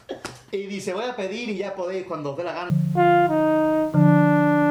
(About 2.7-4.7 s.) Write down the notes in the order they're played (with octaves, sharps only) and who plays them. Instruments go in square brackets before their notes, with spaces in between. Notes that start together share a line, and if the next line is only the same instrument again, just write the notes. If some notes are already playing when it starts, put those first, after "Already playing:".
Already playing: [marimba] D3 F3
[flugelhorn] F4
D#4
[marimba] D3 F3 [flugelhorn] D4